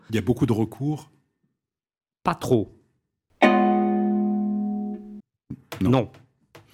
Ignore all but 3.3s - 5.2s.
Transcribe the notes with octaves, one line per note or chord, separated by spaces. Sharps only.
G#3 B3 F4 C#5 D#5 F#5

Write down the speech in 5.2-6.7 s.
Non.